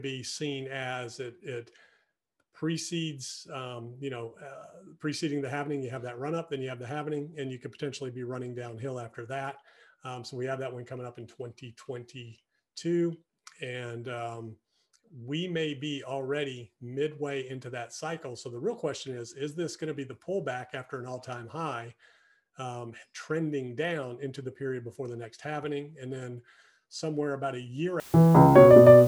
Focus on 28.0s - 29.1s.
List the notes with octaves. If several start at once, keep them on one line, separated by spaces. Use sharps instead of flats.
E3
C#2
B2 C#5
D5
B2
D5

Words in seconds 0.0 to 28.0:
be seen as it, it precedes, um, you know, uh, preceding the halvening, you have that run up, then you have the halvening, and you could potentially be running downhill after that. Um, so we have that one coming up in 2022. And um, we may be already midway into that cycle. So the real question is is this going to be the pullback after an all time high, um, trending down into the period before the next halvening? And then somewhere about a year